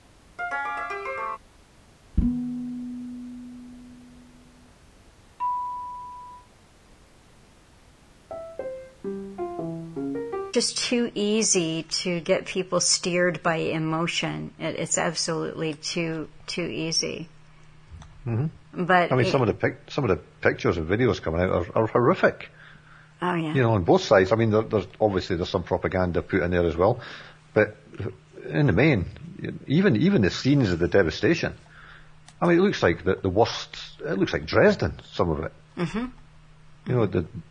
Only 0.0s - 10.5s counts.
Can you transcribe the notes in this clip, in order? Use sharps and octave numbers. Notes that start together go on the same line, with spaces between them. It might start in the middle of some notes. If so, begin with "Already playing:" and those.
F5
C#4
D6
E5
G4
C5
A3
D#3 B3
B5
E5
C5
G3
F4
E3
C#3
A#4
G4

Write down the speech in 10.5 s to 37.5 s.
just too easy to get people steered by emotion. It, it's absolutely too too easy. Mm-hmm. But I mean, it, some of the pic- some of the pictures and videos coming out are, are horrific. Oh yeah. You know, on both sides. I mean, there, there's obviously there's some propaganda put in there as well, but in the main, even even the scenes of the devastation I mean, it looks like the, the worst. It looks like Dresden. Some of it. Mm-hmm. You know the